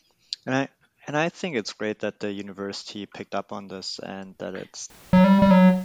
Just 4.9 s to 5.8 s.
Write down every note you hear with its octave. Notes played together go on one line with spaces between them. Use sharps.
F#3
G3
G3
F#3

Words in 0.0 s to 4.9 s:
And I and I think it's great that the university picked up on this and that it's